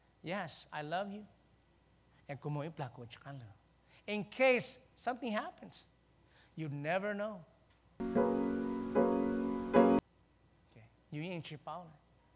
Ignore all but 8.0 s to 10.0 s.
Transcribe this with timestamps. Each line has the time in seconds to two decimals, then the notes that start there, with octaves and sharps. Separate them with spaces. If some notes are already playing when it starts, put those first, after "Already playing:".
Already playing: F#3 A#3 C#4
8.15 F#3 A#3 C#4 G#4 B4
8.95 F#3 A#3 C#4 G#4 B4
9.74 F#3 A#3 C#4 G#4 B4